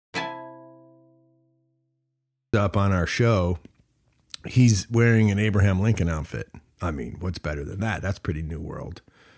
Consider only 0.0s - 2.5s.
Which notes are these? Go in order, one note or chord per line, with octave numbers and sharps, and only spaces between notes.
C3 E4 G#5 A5